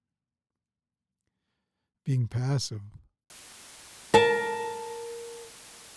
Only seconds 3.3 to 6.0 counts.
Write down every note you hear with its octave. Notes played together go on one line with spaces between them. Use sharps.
A#4 A5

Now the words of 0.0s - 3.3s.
Being passive